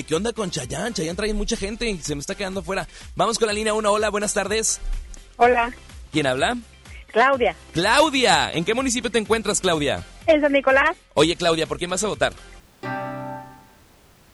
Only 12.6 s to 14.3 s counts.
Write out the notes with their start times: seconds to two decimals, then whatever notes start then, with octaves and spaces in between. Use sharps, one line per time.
12.83 C3 G3 D4 G4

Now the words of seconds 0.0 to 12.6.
¿qué onda con Chayanne? Chayanne trae mucha gente y se me está quedando fuera. Vamos con la línea 1. Hola, buenas tardes. Hola, ¿Quién habla? Claudia. Claudia. ¿En qué municipio te encuentras, Claudia? En San Nicolás, Oye, Claudia, ¿por quién vas a votar?